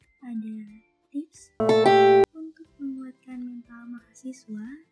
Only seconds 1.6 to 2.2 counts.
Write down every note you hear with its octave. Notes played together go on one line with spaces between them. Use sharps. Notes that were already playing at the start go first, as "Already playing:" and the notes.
Already playing: A#2 A3
A4
G4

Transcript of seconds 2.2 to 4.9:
untuk menguatkan mental mahasiswa